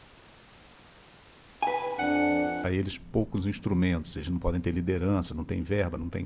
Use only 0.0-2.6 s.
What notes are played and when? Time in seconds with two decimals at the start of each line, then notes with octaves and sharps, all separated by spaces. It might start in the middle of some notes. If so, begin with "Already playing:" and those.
1.62 B4 G#5
1.99 F2 D4 F#5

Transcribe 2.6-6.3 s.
a eles poucos instrumentos. Eles não podem ter liderança, não tem verba, não tem